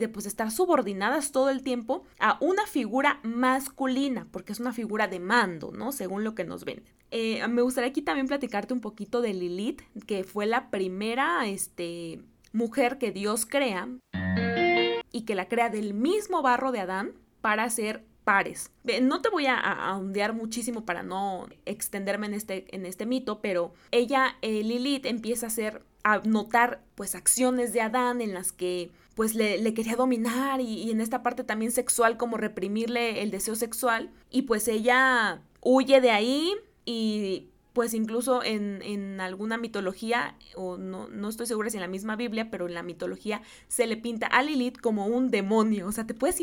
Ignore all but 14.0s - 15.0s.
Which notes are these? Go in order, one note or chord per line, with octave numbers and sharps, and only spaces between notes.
F#2
A#3
F4
A#4